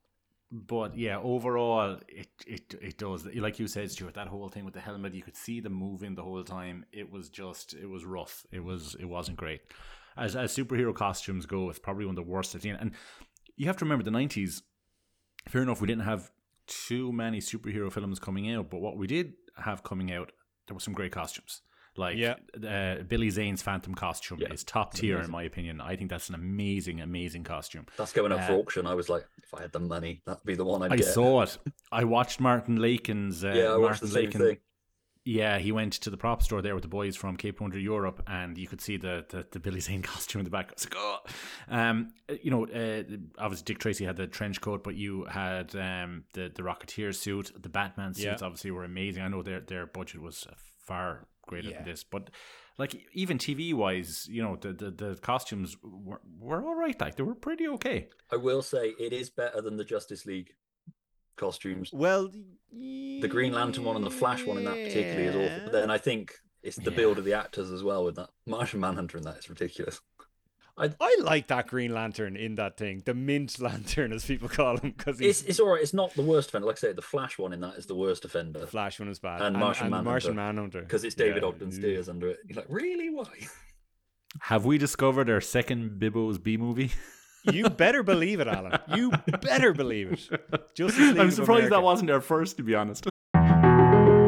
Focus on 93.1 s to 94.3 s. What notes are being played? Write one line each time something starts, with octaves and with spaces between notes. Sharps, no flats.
E2
E2
B2
B2
G#3
G#3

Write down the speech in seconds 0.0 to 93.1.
But yeah, overall, it, it it does. Like you said, Stuart, that whole thing with the helmet, you could see them moving the whole time. It was just, it was rough. It was, it wasn't great. As as superhero costumes go, it's probably one of the worst I've seen. And you have to remember the nineties. Fair enough, we didn't have too many superhero films coming out, but what we did have coming out, there were some great costumes. Like Yeah. uh, Billy Zane's Phantom costume Yeah, is top it's tier in my opinion. I think that's an amazing, amazing costume. that's going up for Uh, auction. I was like, if I had the money, that'd be the one I'd get. I get. saw it. I watched Martin Laken's. Uh, yeah, I watched Martin the same Laken- thing. Yeah, he went to the prop store there with the boys from Cape Wonder Europe, and you could see the the, the Billy Zane costume in the back. I was like, oh, um, you know, uh, obviously Dick Tracy had the trench coat, but you had um the the Rocketeer suit, the Batman suits. Yeah. Obviously, were amazing. I know their their budget was far greater Yeah. than this, but like even TV wise, you know, the the, the costumes were were all right. Like they were pretty okay. I will say it is better than the Justice League costumes. Well, The Green Lantern one and the Flash one in that particularly is awful. But then I think it's the Yeah. build of the actors as well with that Martian Manhunter in that. It's ridiculous. I like that Green Lantern in that thing, the Mint Lantern as people call him, because It's it's all right. It's not the worst offender. Like I say, the Flash one in that is the worst offender the Flash one is bad, And Martian Manhunter. Martian Manhunter because it's David Yeah. Ogden Stiers under it. You're like, really? Why? Have we discovered our second Bibbo's B movie? You better believe it, Alan. You better believe it. Justice League I'm of surprised that wasn't our first, to be honest.